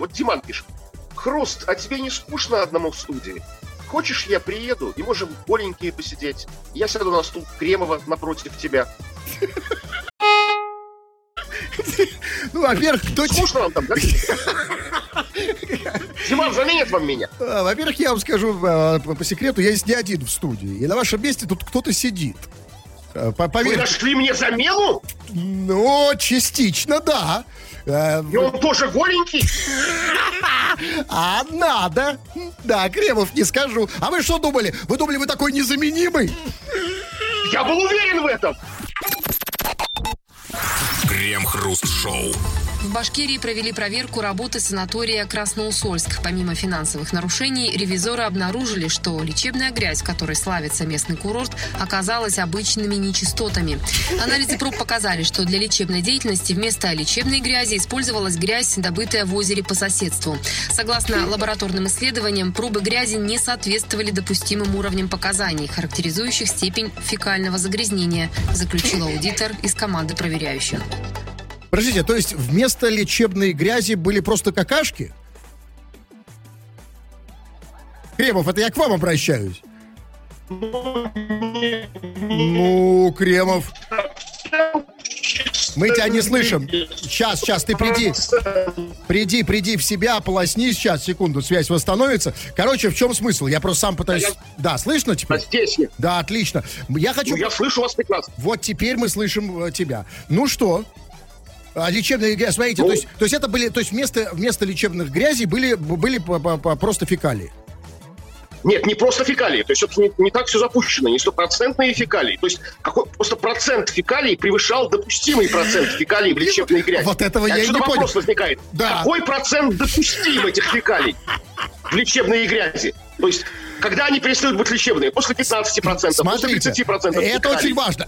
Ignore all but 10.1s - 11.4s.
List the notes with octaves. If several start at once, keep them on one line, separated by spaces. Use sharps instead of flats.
G#4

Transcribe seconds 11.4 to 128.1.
Ну, во-первых, кто... Скучно вам там, да? Диман заменит вам меня. А, Во-первых, я вам скажу по, по секрету, я здесь не один в студии. И на вашем месте тут кто-то сидит. А, по- Вы нашли мне замену? Ну, частично, да. А, И он тоже голенький? А надо. Да, Кремов, не скажу. А вы что думали? Вы думали, вы такой незаменимый? Я был уверен в этом. Крем-хруст-шоу. В Башкирии провели проверку работы санатория Красноусольск. Помимо финансовых нарушений, ревизоры обнаружили, что лечебная грязь, которой славится местный курорт, оказалась обычными нечистотами. Анализы проб показали, что для лечебной деятельности вместо лечебной грязи использовалась грязь, добытая в озере по соседству. Согласно лабораторным исследованиям, пробы грязи не соответствовали допустимым уровням показаний, характеризующих степень фекального загрязнения, заключил аудитор из команды проверяющих. Подождите, то есть вместо лечебной грязи были просто какашки? Кремов, это я к вам обращаюсь. Ну, Кремов. Мы тебя не слышим. Сейчас, сейчас, ты приди. Приди, приди в себя, полосни сейчас, секунду, связь восстановится. Короче, в чем смысл? Я просто сам пытаюсь... Я- Да, слышно А теперь? здесь нет. Да, отлично. Я хочу... Ну, я слышу вас прекрасно. Вот теперь мы слышим э, тебя. Ну что? А, лечебные грязи, смотрите, Ну. то, есть, то есть это были, то есть вместо, вместо лечебных грязей были, были по- по- по- просто фекалии. Нет, не просто фекалии. То есть это не, не так все запущено, не стопроцентные фекалии. То есть какой просто процент фекалий превышал допустимый процент фекалий в лечебной грязи. Вот этого я и не вопрос понял. возникает. Да. Какой процент допустим этих фекалий в лечебной грязи? То есть когда они перестают быть лечебными? После 15%, Смотрите, после 30% это очень важно.